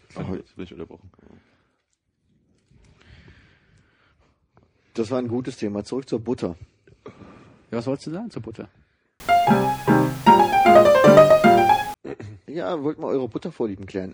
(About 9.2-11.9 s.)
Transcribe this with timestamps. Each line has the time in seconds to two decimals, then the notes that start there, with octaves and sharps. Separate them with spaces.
9.29 F5
9.47 C3 G3 G#5
9.87 C3 D#3 G3
10.26 A#2 G3 A#5
10.39 G#5
10.52 G5
10.65 A#2 G#3 F5
10.75 D#5
10.85 D5
10.95 C5
11.04 D3 G3 D5
11.17 D#5
11.30 D#5
11.44 A#2 G3 F5
11.57 G5
11.69 G#5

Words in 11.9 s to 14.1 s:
Ja, wollt mal eure Buttervorlieben klären.